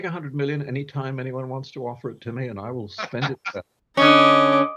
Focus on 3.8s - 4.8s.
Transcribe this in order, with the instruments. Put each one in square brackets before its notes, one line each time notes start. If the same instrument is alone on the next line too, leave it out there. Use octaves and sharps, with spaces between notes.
[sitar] D3 C#4 [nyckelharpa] D#5 D6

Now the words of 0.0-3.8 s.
100 million anytime anyone wants to offer it to me, and I will spend it.